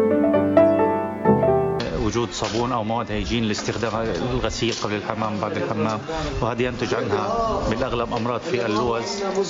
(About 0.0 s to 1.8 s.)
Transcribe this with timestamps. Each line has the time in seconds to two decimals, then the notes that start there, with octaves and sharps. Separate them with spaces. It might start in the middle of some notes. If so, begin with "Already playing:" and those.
Already playing: G2 A3 C4 A4
0.11 D4 D5
0.24 E5
0.33 G2 D3 G3 D4 D5
0.57 E4 E5
0.79 A4 A5
1.25 E2 C3 E3 A4 A5
1.43 E5
1.47 G4 G5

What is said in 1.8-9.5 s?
وجود صابون أو مواد هيجين لاستخدام الغسيل قبل الحمام بعد الحمام. وهذه ينتج عنها بالأغلب أمراض في اللوز